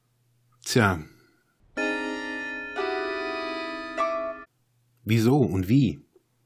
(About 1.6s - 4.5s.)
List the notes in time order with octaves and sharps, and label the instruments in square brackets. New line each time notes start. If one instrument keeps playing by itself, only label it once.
[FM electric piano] C4 D#4 G#4 [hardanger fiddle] D4 A#5 [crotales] F6 A6 D#7
[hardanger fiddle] E4 D#6 [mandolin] F#4 G4 F#5
[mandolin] E5 C#6 D6